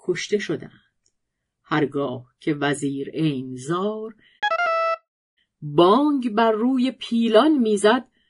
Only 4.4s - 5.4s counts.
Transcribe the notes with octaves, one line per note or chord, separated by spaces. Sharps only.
G#5
E5
F5
E5